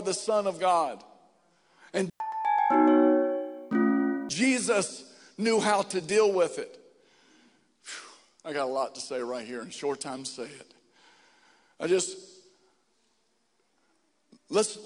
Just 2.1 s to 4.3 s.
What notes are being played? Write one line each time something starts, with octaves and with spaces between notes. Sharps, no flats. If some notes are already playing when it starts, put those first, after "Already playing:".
A5
A5
G#5
G5
B3 D#4 F#4 C#5
C#5
A3 C#4 F4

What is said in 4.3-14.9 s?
Jesus knew how to deal with it. I got a lot to say right here in short time to say it. I just Let's,